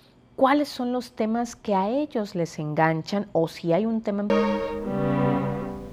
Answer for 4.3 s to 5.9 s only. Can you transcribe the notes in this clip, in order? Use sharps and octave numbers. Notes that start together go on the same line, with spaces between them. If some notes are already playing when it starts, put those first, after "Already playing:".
Already playing: G#3 D#4 A#4 C#5
C#3 G3 B3